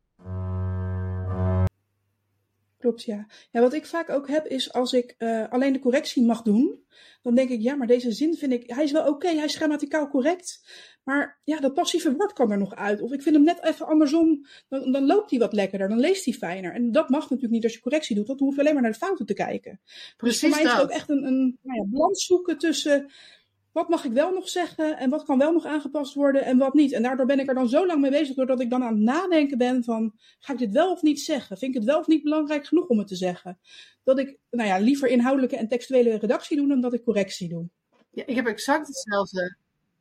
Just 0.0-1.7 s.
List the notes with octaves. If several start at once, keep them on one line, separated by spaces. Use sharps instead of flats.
F#2
F#2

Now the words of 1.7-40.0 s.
Klopt, ja. Ja, wat ik vaak ook heb is als ik uh, alleen de correctie mag doen, dan denk ik, ja, maar deze zin vind ik, hij is wel oké, okay, hij is grammaticaal correct, maar ja, dat passieve woord kan er nog uit. Of ik vind hem net even andersom, dan, dan loopt hij wat lekkerder, dan leest hij fijner. En dat mag natuurlijk niet als je correctie doet, dan hoef je alleen maar naar de fouten te kijken. Precies dus voor mij is het ook echt een, een nou ja, balans zoeken tussen wat mag ik wel nog zeggen en wat kan wel nog aangepast worden en wat niet. En daardoor ben ik er dan zo lang mee bezig, doordat ik dan aan het nadenken ben van, ga ik dit wel of niet zeggen? Vind ik het wel of niet belangrijk genoeg om het te zeggen? Dat ik, nou ja, liever inhoudelijke en textuele redactie doe dan dat ik correctie doe. Ja, ik heb exact hetzelfde.